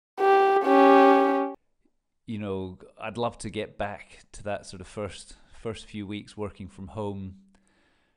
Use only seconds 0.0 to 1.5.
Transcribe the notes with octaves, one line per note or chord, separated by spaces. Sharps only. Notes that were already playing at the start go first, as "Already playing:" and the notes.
G4
C#4 G4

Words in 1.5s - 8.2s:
you know, I'd love to get back to that sort of first first few weeks working from home,